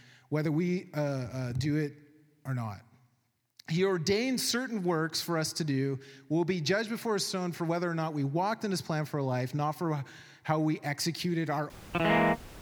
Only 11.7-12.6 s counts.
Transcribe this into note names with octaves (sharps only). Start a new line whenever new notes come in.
E3 F3 G#3 A#3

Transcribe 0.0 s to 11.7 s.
whether we uh, uh, do it or not. He ordained certain works for us to do. We'll be judged before his throne for whether or not we walked in his plan for life, not for how we executed our